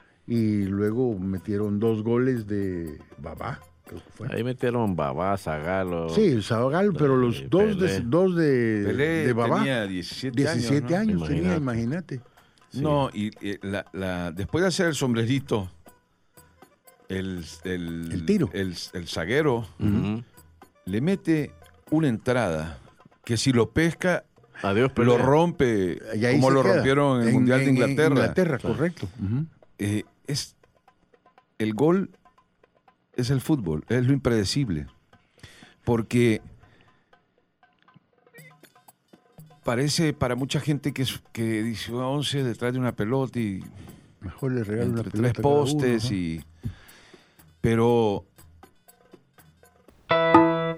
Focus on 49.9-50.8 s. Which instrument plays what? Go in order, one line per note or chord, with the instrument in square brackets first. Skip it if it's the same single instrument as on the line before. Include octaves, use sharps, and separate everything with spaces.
[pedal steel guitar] E3 B4 E5
[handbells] E4 A5 D#6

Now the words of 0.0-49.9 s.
y luego metieron dos goles de Babá. creo que fue. Ahí metieron Babá, Zagalo. Sí, el Zagal, pero los Eh, dos de, dos de, Pelé de Babá. tenía 17, 17 años. años, ¿no? tenía, imagínate. No, y, y la, la- después de hacer el sombrerito, el, el, El tiro. el, el zaguero le mete una entrada que si lo pesca, Adiós, lo rompe, como lo queda. rompieron en el Mundial de Inglaterra. Inglaterra, correcto. Ujú. Eh, es, el gol es el fútbol, es lo impredecible. Porque parece para mucha gente que, es, que dice 11 detrás de una pelota y Mejor le regalo una entre pelota tres a cada uno, postes y pero